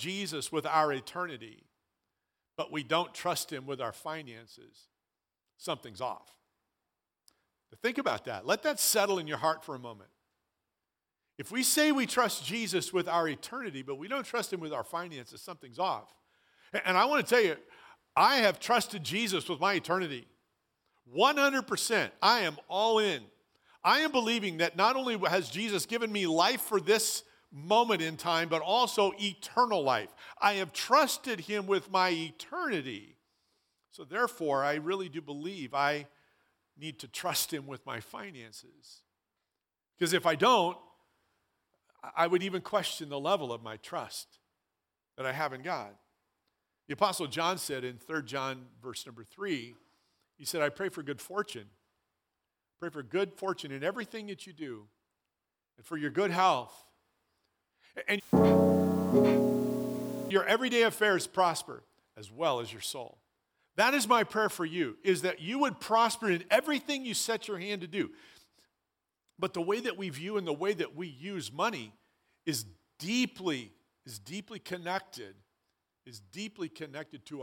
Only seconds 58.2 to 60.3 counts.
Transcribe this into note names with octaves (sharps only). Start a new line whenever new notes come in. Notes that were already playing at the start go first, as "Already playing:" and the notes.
F#2 D#3 A3 C#4
B2 G#3 C#4 G#4